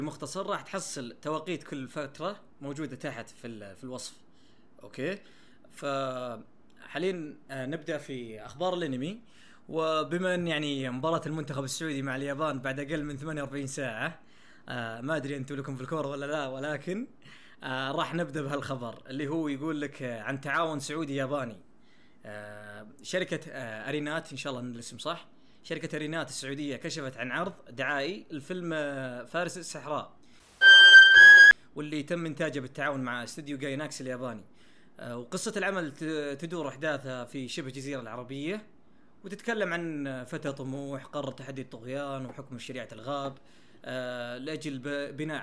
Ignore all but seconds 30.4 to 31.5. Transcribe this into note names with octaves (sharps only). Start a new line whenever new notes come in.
G6
G#6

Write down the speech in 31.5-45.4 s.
واللي تم إنتاجه بالتعاون مع استوديو جايناكس الياباني. آه، وقصة العمل تدور أحداثها في شبه الجزيرة العربية وتتكلم عن آه، فتى طموح قرر تحدي الطغيان وحكم شريعة الغاب لأجل بناء